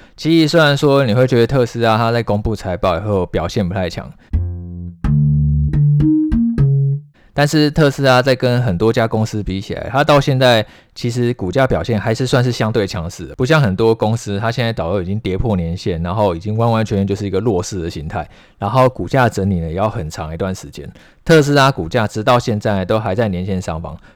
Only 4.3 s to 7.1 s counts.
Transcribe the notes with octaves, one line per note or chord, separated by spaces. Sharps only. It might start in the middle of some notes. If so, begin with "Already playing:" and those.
F2
D2
D3
D#4
A#3
C#3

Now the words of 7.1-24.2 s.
但是特斯拉在跟很多家公司比起来，它到现在其实股价表现还是算是相对强势的，不像很多公司，它现在早就已经跌破年线，然后已经完完全全就是一个弱势的形态，然后股价整理呢也要很长一段时间。特斯拉股价直到现在都还在年线上方，